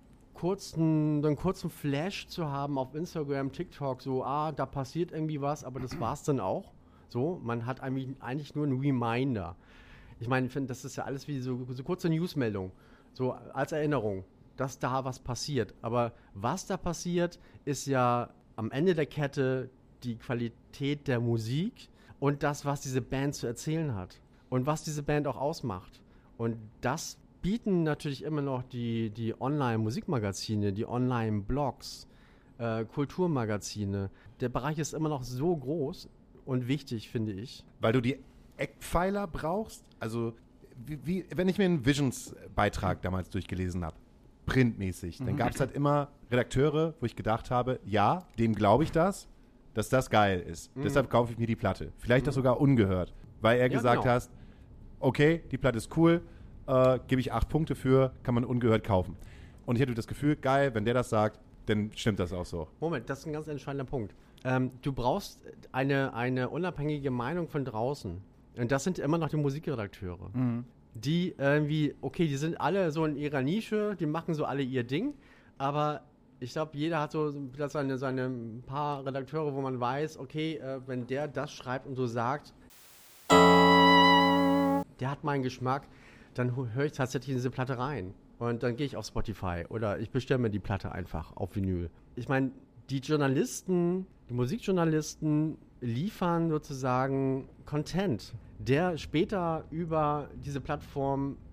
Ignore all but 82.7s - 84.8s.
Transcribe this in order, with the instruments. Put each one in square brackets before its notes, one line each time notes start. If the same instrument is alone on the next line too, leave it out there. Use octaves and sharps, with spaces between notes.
[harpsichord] F2 D#5 E5 [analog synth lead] C#4 [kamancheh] B5